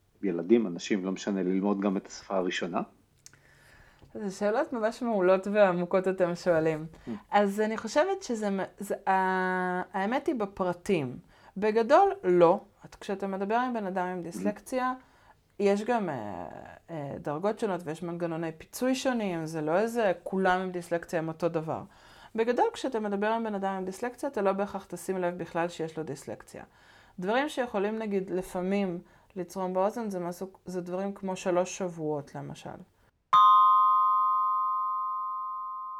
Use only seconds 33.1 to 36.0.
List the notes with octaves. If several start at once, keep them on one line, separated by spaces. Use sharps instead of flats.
C6 D#6